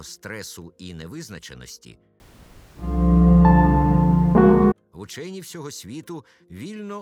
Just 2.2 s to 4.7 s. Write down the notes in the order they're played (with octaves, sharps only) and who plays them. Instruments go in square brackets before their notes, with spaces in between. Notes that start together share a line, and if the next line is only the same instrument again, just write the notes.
[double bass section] C2 D3 F3
[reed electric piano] A5
G#3 A#3 F#4